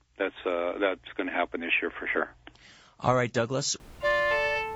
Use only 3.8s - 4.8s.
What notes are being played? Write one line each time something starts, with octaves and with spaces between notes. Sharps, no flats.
F4 D5
A4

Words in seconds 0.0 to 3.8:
That's uh, that's going to happen this year for sure. All right, Douglas.